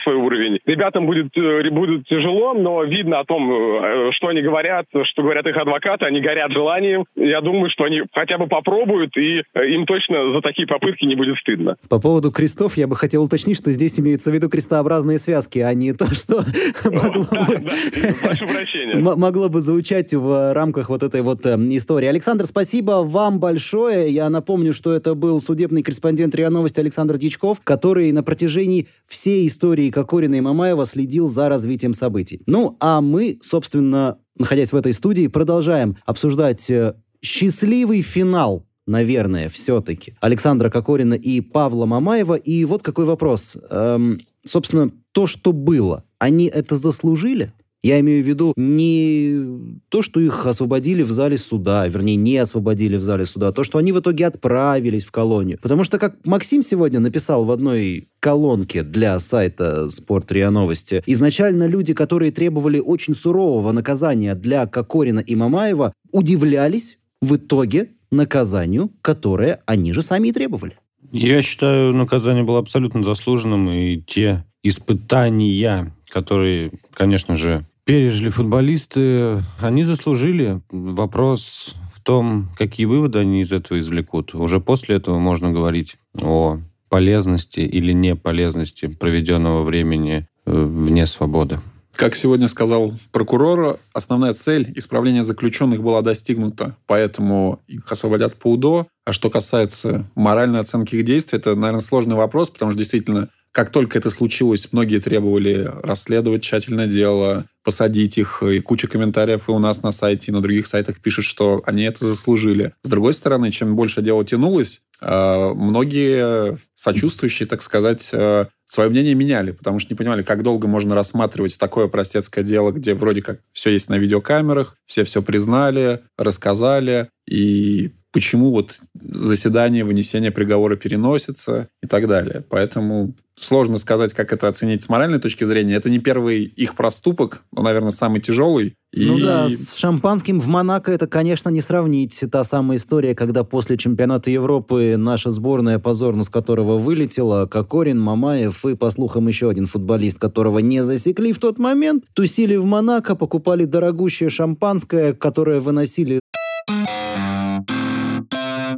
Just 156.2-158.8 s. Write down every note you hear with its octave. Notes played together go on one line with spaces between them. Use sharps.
E5
G#3
C5 F#5
G2
A2 C4
C4 E5